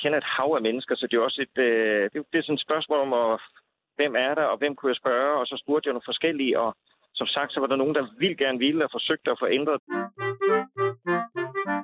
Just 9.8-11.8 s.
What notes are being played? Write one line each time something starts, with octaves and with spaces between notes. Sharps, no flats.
G3 A#3 D4 F4
A#2 G4
G4
G3 C4 A4
A#2 G4
F3 A#3 F4
C3 F4
G4
G3 A#3 D4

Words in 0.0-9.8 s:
kender et hav af mennesker, så det er også et, øh, det, det er sådan et spørgsmål om, at, hvem er der, og hvem kunne jeg spørge, og så spurgte jeg nogle forskellige, og som sagt, så var der nogen, der vildt gerne ville og forsøgte at få ændret